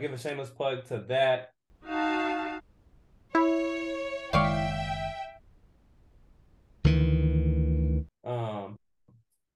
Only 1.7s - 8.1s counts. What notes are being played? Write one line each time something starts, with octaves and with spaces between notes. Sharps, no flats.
D#4 F#4 F5 A5
E4 C#5
F#1 D#3 G#3 C#5 D5 E5 F5 G5
D2 D#3 E3